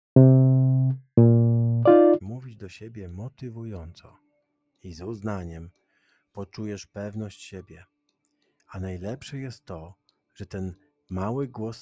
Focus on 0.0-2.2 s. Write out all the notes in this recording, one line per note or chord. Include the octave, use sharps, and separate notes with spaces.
C3
A#2
D#4 F4 D5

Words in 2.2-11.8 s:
mówić do siebie motywująco i z uznaniem, poczujesz pewność siebie. A najlepsze jest to, że ten mały głos